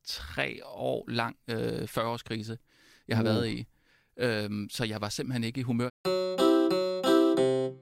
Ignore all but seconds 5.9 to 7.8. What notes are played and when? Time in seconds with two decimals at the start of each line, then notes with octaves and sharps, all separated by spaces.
6.05 F#3
6.38 C4 E4 G4
6.71 F#3
7.04 C4 E4 G4
7.37 C3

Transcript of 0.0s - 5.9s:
tre år lang øh, 40-årskrise, jeg har Uh. været i. Øhm, så jeg var simpelthen ikke i humør.